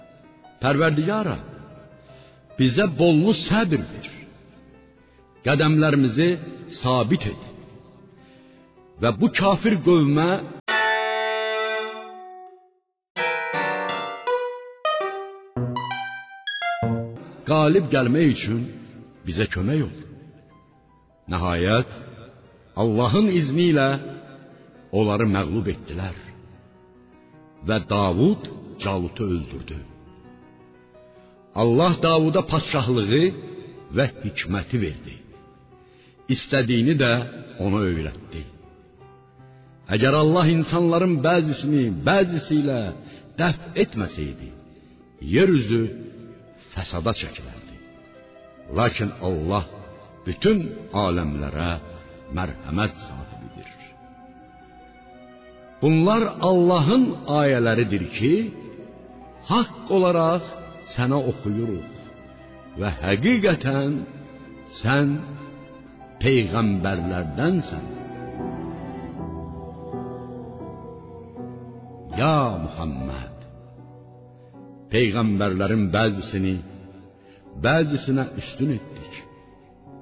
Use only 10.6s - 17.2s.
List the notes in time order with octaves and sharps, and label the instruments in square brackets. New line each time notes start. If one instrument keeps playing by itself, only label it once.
[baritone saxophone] A3 [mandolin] F#4 A5
[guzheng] A#4 B4 E5 G5 G#5 B5
F#3 D4 F4 G4
E5 F5
[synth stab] B4
D#5
G4
B2
B5
G5
G#6
F5
A#2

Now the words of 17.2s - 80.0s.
qalib gəlmək üçün bizə kömək ol. Nəhayət Allahın izni ilə onları məğlub etdilər və Davud Calutu öldürdü. Allah Davuda padşahlığı və hikməti verdi. İstədiyini də ona öyrətdi. Əgər Allah insanların bəzisini bəzisi ilə dəf etməsəydi, yer üzü fəsada çəkilərdi. Lakin Allah bütün aləmlərə mərhəmət sahibidir. Bunlar Allahın ayələridir ki, haqq olaraq sənə oxuyuruq və həqiqətən sən peyğəmbərlərdənsən. Ya Muhammed Peyğəmbərlərin bəzisini bəzisinə üstün etdik.